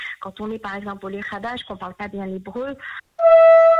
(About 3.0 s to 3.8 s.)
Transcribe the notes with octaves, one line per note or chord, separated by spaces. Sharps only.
E5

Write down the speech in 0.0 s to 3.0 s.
Quand on est par exemple au Lechadash, qu'on parle pas bien l'hébreu,